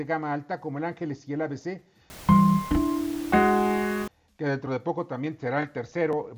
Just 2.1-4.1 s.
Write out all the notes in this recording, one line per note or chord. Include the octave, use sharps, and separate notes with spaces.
E3 G3 C6
D4 E4
G#3 F#4